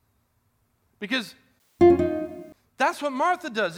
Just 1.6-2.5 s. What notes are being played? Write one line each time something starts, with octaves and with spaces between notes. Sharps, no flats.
F4
C#4
D#4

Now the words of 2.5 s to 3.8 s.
that's what Martha does.